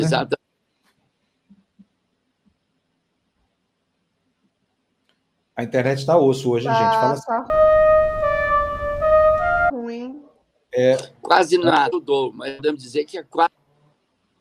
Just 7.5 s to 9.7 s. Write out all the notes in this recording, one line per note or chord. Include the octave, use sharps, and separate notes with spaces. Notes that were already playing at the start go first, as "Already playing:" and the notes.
Already playing: D#5
D5
D#5
F5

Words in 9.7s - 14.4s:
ruim. É, quase nada mudou, mas podemos dizer que é 4%.